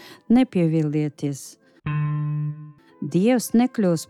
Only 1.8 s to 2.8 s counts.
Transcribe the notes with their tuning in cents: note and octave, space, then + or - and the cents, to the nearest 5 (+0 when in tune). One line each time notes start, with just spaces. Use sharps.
D3 +25